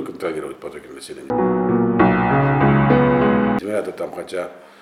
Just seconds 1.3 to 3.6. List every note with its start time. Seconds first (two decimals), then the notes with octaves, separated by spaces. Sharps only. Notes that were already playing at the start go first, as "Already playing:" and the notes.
Already playing: B1 A#2 B3
1.38 F#3
1.68 A#2
1.99 B1
2.29 C#3
2.61 C#2
2.90 B3
3.21 G#3